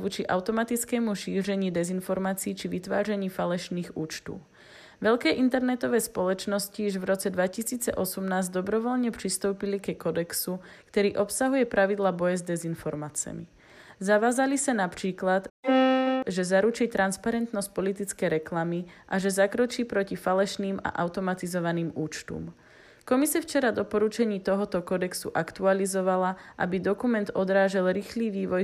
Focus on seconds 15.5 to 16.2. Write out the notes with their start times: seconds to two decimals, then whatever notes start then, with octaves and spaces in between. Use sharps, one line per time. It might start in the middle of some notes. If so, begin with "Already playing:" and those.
15.66 C4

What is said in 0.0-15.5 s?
vůči automatickému šíření dezinformací či vytváření falešných účtů. Velké internetové společnosti již v roce 2018 dobrovolně přistoupili ke kodexu, který obsahuje pravidla boje s dezinformacemi. Zavázali se například,